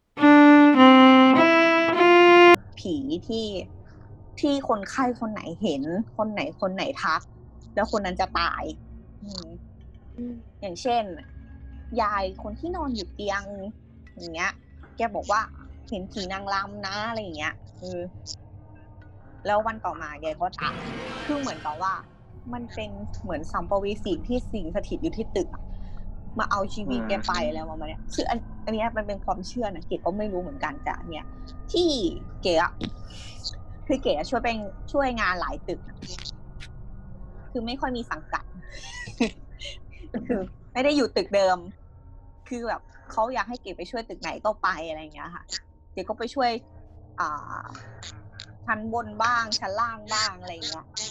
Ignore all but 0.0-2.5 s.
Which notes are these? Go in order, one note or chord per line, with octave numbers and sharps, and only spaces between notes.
D4
C4
E4
F4